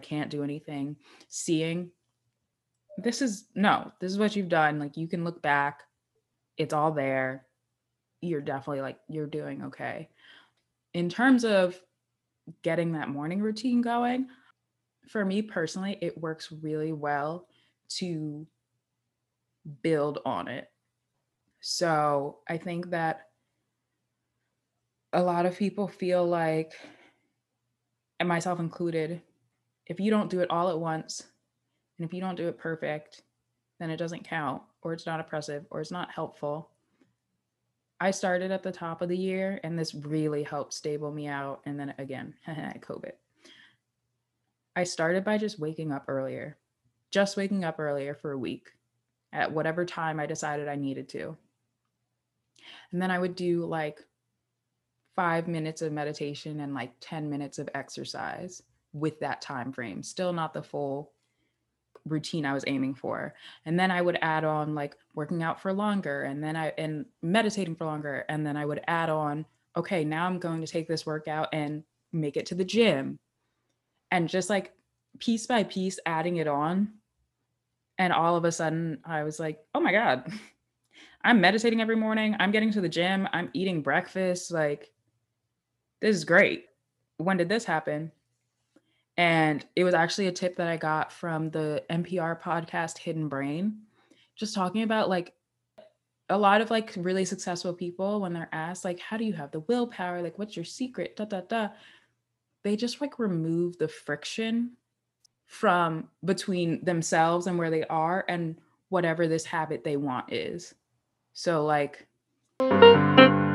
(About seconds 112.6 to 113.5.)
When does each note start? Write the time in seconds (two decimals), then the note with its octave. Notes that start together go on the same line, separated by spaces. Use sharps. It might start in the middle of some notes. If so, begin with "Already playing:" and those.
Already playing: C4
112.71 G2
112.82 A#4
112.94 D3
113.17 G2 C4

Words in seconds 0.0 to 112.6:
can't do anything seeing this is no this is what you've done. Like you can look back it's all there. You're definitely like you're doing okay. In terms of getting that morning routine going, for me personally, it works really well to build on it. So I think that a lot of people feel like, and myself included, if you don't do it all at once, and if you don't do it perfect, then it doesn't count, or it's not oppressive, or it's not helpful. I started at the top of the year and this really helped stable me out. And then again, COVID. I started by just waking up earlier, just waking up earlier for a week at whatever time I decided I needed to. And then I would do like five minutes of meditation and like 10 minutes of exercise with that time frame. Still not the full routine I was aiming for. And then I would add on like working out for longer and then I and meditating for longer and then I would add on okay, now I'm going to take this workout and make it to the gym. And just like piece by piece adding it on and all of a sudden I was like, "Oh my god. I'm meditating every morning. I'm getting to the gym. I'm eating breakfast like this is great." When did this happen? And it was actually a tip that I got from the NPR podcast Hidden Brain, just talking about like a lot of like really successful people when they're asked like how do you have the willpower? Like what's your secret? Da da da. They just like remove the friction from between themselves and where they are and whatever this habit they want is. So like